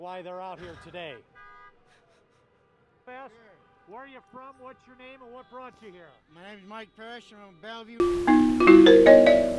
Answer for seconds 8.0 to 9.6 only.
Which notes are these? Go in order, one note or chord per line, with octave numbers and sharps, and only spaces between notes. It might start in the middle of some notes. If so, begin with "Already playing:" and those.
Already playing: F4
B3 D#4
F4
G3 E4 F#4
A#4 C5
B3 D#4 C#5 D#5
D5 E5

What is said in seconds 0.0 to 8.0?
why they're out here today. Fast, where are you from? What's your name and what brought you here? My name is Mike Parrish. I'm from Bellevue,